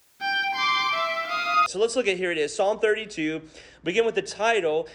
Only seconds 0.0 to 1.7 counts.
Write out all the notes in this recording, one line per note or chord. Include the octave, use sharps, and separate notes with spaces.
G5
C6 D6
E5
F5 D#6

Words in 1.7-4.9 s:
So let's look at here it is Psalm 32. Begin with the title.